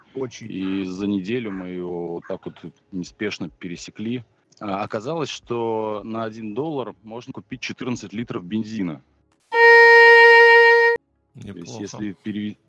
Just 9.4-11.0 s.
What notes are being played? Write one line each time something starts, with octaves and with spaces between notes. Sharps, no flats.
A#4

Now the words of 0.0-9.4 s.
Очень. И за неделю мы его вот так вот неспешно пересекли. А, оказалось, что на 1 доллар можно купить 14 литров бензина.